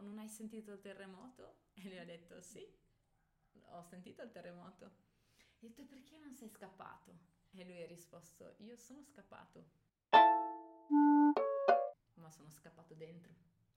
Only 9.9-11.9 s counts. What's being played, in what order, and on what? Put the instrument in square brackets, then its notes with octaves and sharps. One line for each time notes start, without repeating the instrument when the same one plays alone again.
[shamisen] E4 F4 A4 [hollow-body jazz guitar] A5
[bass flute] D4
[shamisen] A4 [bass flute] C#5
[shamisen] B4 D5 F5